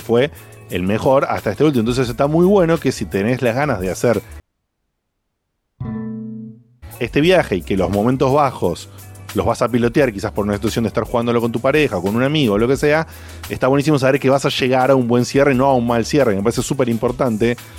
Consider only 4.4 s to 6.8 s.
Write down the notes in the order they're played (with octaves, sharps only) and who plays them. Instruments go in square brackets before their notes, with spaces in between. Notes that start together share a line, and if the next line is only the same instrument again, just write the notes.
[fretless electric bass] B2 A3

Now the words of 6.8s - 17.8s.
este viaje y que los momentos bajos los vas a pilotear quizás por una situación de estar jugándolo con tu pareja o con un amigo o lo que sea, está buenísimo saber que vas a llegar a un buen cierre, no a un mal cierre. Me parece súper importante